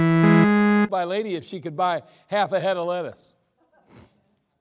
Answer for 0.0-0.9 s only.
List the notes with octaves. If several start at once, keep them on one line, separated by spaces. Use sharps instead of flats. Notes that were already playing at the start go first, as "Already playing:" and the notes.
Already playing: E3
G#3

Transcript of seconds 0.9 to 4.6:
by a lady if she could buy half a head of lettuce.